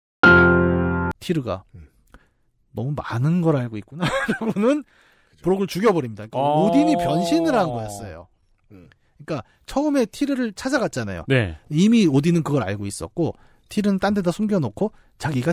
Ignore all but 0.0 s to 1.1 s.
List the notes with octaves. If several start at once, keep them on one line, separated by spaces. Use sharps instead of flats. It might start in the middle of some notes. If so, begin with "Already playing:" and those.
F2 C3 F3 C4 F6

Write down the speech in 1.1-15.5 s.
티르가. 음. 너무 많은 걸 알고 있구나. 라고는 브록을 죽여버립니다. 그러니까 어. 오딘이 변신을 한 거였어요. 음. 그러니까 처음에 티르를 찾아갔잖아요. 네. 이미 오딘은 그걸 알고 있었고 티르는 딴 데다 숨겨놓고 자기가